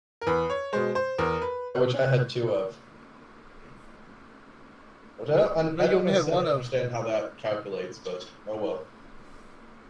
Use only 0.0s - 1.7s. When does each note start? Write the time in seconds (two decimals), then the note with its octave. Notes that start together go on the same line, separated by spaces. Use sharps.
0.21 A#4
0.27 E2 B4
0.50 C#5
0.73 B2 G#3 C5
0.95 C5
1.18 E2 A#4
1.42 B4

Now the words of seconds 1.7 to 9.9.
which I had two of. Which I don't, I, I don't only had necessarily one understand how that calculates, but oh well.